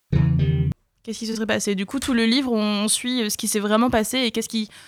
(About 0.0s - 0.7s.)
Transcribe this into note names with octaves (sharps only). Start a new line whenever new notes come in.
E2 C#3 E3
D#3 G3